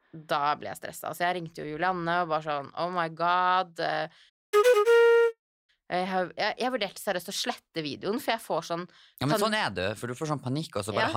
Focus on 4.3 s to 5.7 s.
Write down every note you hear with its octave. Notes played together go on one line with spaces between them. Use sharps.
G#4
B4
G#4
A#4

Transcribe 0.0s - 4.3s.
Da ble jeg stressa. Så jeg ringte jo Julianne og bare sånn Oh my god. eh,